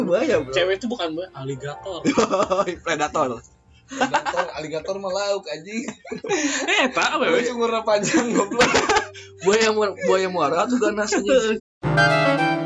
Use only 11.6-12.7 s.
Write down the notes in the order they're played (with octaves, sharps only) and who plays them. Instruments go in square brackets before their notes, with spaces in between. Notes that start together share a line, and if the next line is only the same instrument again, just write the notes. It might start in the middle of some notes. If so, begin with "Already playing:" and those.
[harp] C2 D#3 D4 [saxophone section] A#2 F3 G3
[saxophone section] G#4 F5 [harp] B5 [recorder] G6
[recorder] E5
[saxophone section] C#4
[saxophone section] E3 [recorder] G5